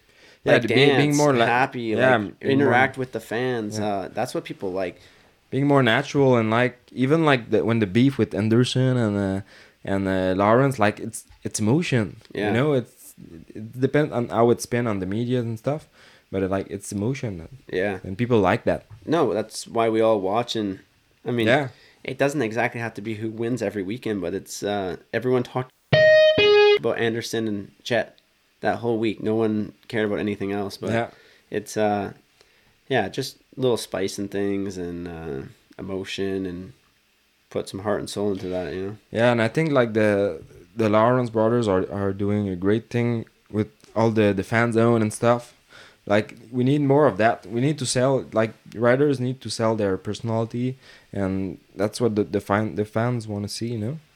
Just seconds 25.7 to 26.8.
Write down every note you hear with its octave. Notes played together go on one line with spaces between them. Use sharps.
D#5
G#4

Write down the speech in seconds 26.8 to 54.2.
about Anderson and Jett that whole week. No one cared about anything else, but yeah it's uh, yeah, just little spice and things and uh, emotion and put some heart and soul into that. You know, yeah and I think like the the Lawrence brothers are are doing a great thing with all the the fan zone and stuff like we need more of that we need to sell like riders need to sell their personality and that's what the the, fan, the fans want to see you know